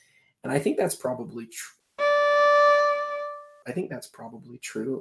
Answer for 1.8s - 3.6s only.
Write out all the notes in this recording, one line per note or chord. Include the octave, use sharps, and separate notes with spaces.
D5